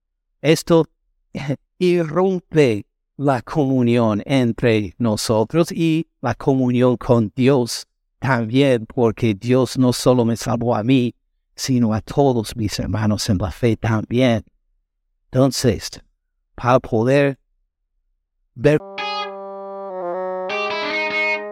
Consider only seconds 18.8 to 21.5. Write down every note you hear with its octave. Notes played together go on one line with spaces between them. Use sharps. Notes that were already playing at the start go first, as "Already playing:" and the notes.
Already playing: G3
G#4
F#3
F3
F#3
G#3 G4
E4
D4
D#4
D#4